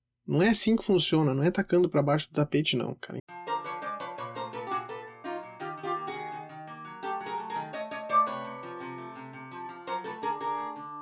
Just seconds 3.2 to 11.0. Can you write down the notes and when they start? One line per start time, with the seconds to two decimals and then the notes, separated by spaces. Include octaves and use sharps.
3.28 F3
3.46 D3 A#4 C5
3.64 F3 B4 C#5
3.82 G#3 C5 D5
4.00 F3 B4 C#5
4.18 A#2 B4 C#5
4.35 A3 A#4 C5
4.53 A#2 A4 B4
4.67 G4
4.71 A#2 F#4 G#4
4.88 A#2 A4 B4
5.07 A#2
5.24 F#3 D#4 F4
5.43 A#2
5.60 D#3 F4 G4
5.77 D#3
5.83 F4 G4
5.96 A#3
6.07 F#4 G#4
6.13 D#3
6.32 D#3
6.49 D#3
6.67 A#3
6.85 F#3
7.03 A3 G4 A4
7.20 F#3
7.26 G#4 A#4
7.38 A3
7.50 G#4 A#4
7.55 D#3
7.73 A3 C#5 D#5
7.91 A3 C#5 D#5
8.09 A3 C5 D5
8.26 C3 B4 C#5
8.45 C3
8.63 F3
8.80 C3
8.98 A3
9.15 C3
9.33 C3
9.51 F3
9.69 F3
9.87 F#3 A#4 C5
10.04 A3 A4 B4
10.22 D3 G#4 A#4
10.40 D3 G#4 A#4
10.58 A3
10.76 D3